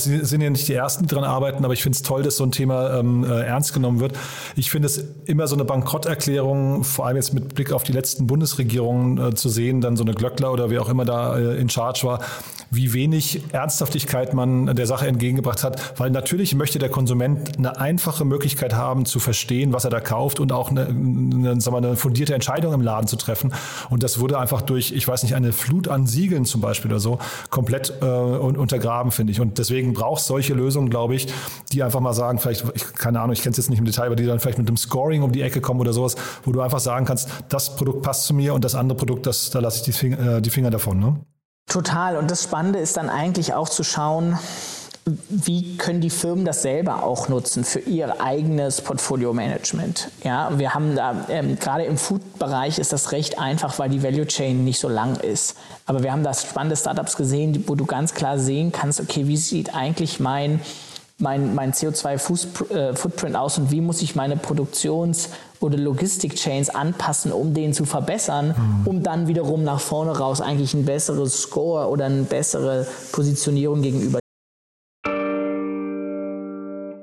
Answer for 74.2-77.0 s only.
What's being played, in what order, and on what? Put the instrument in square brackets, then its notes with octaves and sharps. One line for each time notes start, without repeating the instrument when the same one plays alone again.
[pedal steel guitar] G3 D4 A#4 E6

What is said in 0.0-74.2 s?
Sie sind ja nicht die Ersten, die daran arbeiten, aber ich finde es toll, dass so ein Thema ähm, äh, ernst genommen wird. Ich finde es immer so eine Bankrotterklärung, vor allem jetzt mit Blick auf die letzten Bundesregierungen äh, zu sehen, dann so eine Glöckler oder wer auch immer da äh, in Charge war, wie wenig Ernsthaftigkeit man der Sache entgegengebracht hat. Weil natürlich möchte der Konsument eine einfache Möglichkeit haben, zu verstehen, was er da kauft und auch eine, eine, sagen wir, eine fundierte Entscheidung im Laden zu treffen. Und das wurde einfach durch, ich weiß nicht, eine Flut an Siegeln zum Beispiel oder so komplett äh, untergraben, finde ich. Und deswegen braucht es solche Lösungen, glaube ich, die einfach mal sagen, vielleicht, ich, keine Ahnung, ich kenne es jetzt nicht im Detail, aber die dann vielleicht mit einem Scoring um die Ecke kommen oder sowas, wo du einfach sagen kannst, das Produkt passt zu mir und das andere Produkt, das, da lasse ich die Finger, äh, die Finger davon. Ne? Total. Und das Spannende ist dann eigentlich auch zu schauen, wie können die Firmen das selber auch nutzen für ihr eigenes Portfolio-Management? Ja, wir haben da, ähm, gerade im Food-Bereich ist das recht einfach, weil die Value Chain nicht so lang ist. Aber wir haben da spannende Startups gesehen, wo du ganz klar sehen kannst, okay, wie sieht eigentlich mein mein, mein CO2-Footprint äh, aus und wie muss ich meine Produktions- oder Logistik-Chains anpassen, um den zu verbessern, mhm. um dann wiederum nach vorne raus eigentlich ein besseres Score oder eine bessere Positionierung gegenüber